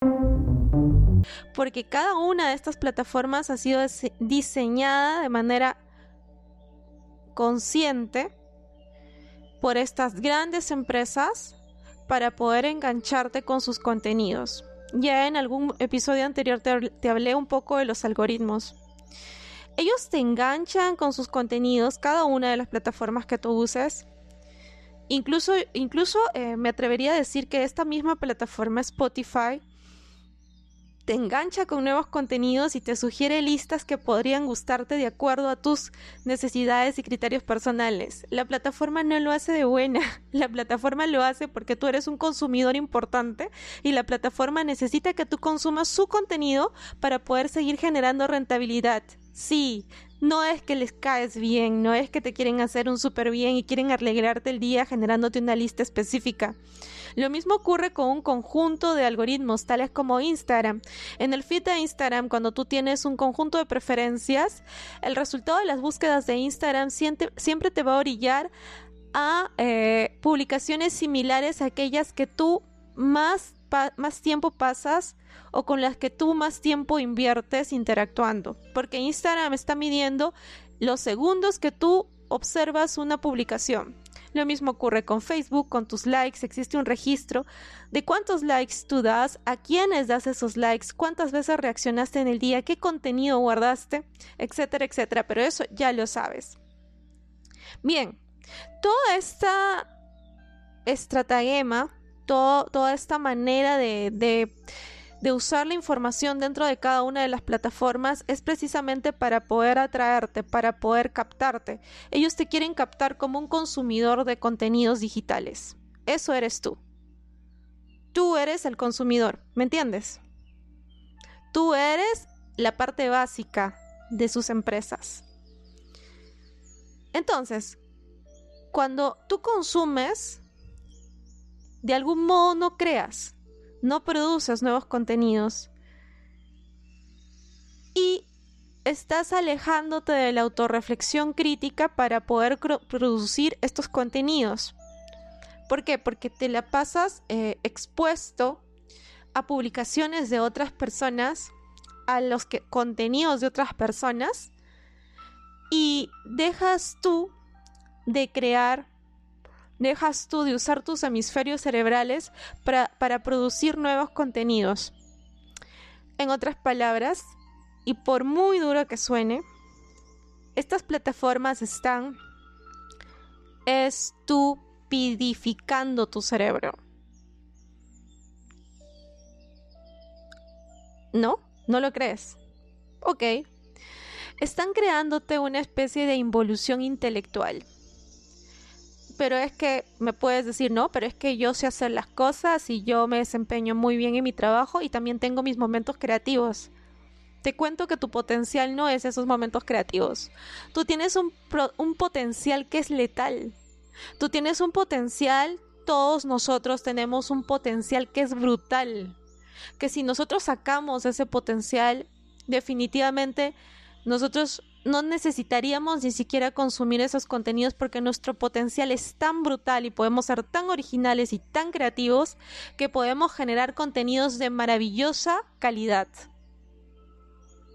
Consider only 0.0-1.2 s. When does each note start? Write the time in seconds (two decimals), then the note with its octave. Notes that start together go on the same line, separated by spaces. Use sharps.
0.02 C4
0.23 A1
0.36 D2
0.48 B2
0.60 A1
0.73 D3
0.91 G1
1.07 F#2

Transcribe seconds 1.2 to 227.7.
porque cada una de estas plataformas ha sido diseñada de manera consciente por estas grandes empresas para poder engancharte con sus contenidos. Ya en algún episodio anterior te, te hablé un poco de los algoritmos ellos te enganchan con sus contenidos, cada una de las plataformas que tú uses. Incluso, incluso eh, me atrevería a decir que esta misma plataforma Spotify te engancha con nuevos contenidos y te sugiere listas que podrían gustarte de acuerdo a tus necesidades y criterios personales. La plataforma no lo hace de buena, la plataforma lo hace porque tú eres un consumidor importante y la plataforma necesita que tú consumas su contenido para poder seguir generando rentabilidad. Sí, no es que les caes bien, no es que te quieren hacer un súper bien y quieren alegrarte el día generándote una lista específica. Lo mismo ocurre con un conjunto de algoritmos, tales como Instagram. En el feed de Instagram, cuando tú tienes un conjunto de preferencias, el resultado de las búsquedas de Instagram siempre, te va a orillar a eh, publicaciones similares a aquellas que tú más, más tiempo pasas o con las que tú más tiempo inviertes interactuando. Porque Instagram está midiendo los segundos que tú observas una publicación. Lo mismo ocurre con Facebook, con tus likes, existe un registro de cuántos likes tú das, a quiénes das esos likes, cuántas veces reaccionaste en el día, qué contenido guardaste, etcétera, etcétera, pero eso ya lo sabes. Bien, toda esta estratagema, toda esta manera de usar la información dentro de cada una de las plataformas es precisamente para poder atraerte, para poder captarte. Ellos te quieren captar como un consumidor de contenidos digitales. Eso eres tú. Tú eres el consumidor, ¿me entiendes? Tú eres la parte básica de sus empresas. Entonces, cuando tú consumes, de algún modo no creas no produces nuevos contenidos y estás alejándote de la autorreflexión crítica para poder producir estos contenidos. ¿Por qué? Porque te la pasas eh, expuesto a publicaciones de otras personas a los contenidos de otras personas y dejas tú de crear, dejas tú de usar tus hemisferios cerebrales para, para producir nuevos contenidos. En otras palabras, y por muy duro que suene, estas plataformas están estupidificando tu cerebro. ¿No? ¿No lo crees? Ok. Están creándote una especie de involución intelectual. Pero es que me puedes decir, no, pero es que yo sé hacer las cosas y yo me desempeño muy bien en mi trabajo y también tengo mis momentos creativos. Te cuento que tu potencial no es esos momentos creativos. Tú tienes un, un potencial que es letal. Tú tienes un potencial, todos nosotros tenemos un potencial que es brutal que si nosotros sacamos ese potencial, definitivamente nosotros no necesitaríamos ni siquiera consumir esos contenidos porque nuestro potencial es tan brutal y podemos ser tan originales y tan creativos que podemos generar contenidos de maravillosa calidad.